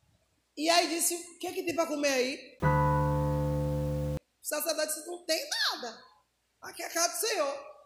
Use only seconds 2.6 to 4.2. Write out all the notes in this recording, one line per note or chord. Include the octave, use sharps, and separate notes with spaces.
D2 B5 F#6